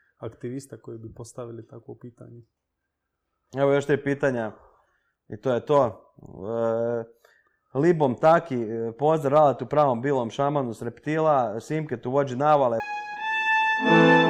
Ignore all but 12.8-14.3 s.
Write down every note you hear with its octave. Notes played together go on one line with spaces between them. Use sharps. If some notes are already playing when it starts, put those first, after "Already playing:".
Already playing: G#5
A5
E3 A3 C4 A5